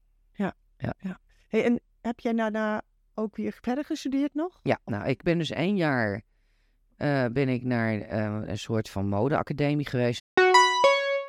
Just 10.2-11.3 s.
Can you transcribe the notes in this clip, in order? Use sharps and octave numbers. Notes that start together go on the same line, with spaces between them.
F#4
B5
C#5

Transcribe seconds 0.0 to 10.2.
Ja. Ja. Hey, en heb jij daarna ook weer verder gestudeerd nog? Ja, nou, ik ben dus één jaar eh, ben ik naar eh, een soort van modeacademie geweest.